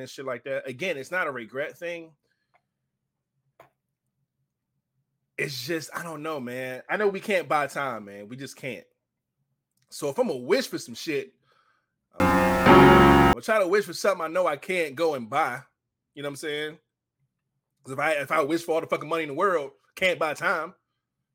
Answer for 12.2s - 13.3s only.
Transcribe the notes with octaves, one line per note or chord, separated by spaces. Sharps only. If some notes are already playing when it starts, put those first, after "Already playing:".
Already playing: F#2 F3 C4
C#2 C#3 F#3 C#4 F4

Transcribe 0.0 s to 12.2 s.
and shit like that. Again, it's not a regret thing. It's just I don't know, man. I know we can't buy time, man. We just can't. So if I'm gonna wish for some shit, I'm